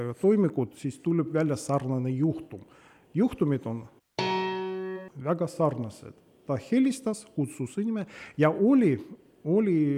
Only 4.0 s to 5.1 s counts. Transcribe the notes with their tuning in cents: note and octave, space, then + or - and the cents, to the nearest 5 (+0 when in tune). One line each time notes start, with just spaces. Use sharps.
F#3 +25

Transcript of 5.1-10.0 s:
väga sarnased ta helistas, kutsus inimene ja oli, oli